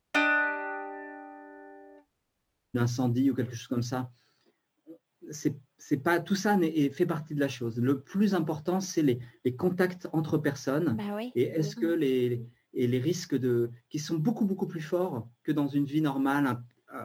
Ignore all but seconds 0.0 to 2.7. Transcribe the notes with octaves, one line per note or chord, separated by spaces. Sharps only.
D4 G4 D#5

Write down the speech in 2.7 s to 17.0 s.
d'incendie ou quelque chose comme ça, c'est c'est pas tout ça et fait partie de la chose. Le plus important, c'est les, les, contacts entre personnes. Bah et est-ce que les et les risques de qui sont beaucoup beaucoup plus forts que dans une vie normale,